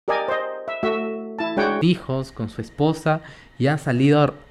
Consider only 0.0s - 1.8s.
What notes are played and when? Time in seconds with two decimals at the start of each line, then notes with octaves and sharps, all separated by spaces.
0.08 G4 A#4 D5 D#5 G#5
0.28 C5 D#5
0.68 E5
0.83 A3 F#4 E5
1.39 E4 A5
1.57 G#3 D4 F#4 C#5 F#5 G5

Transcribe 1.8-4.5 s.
hijos, con su esposa, y han salido,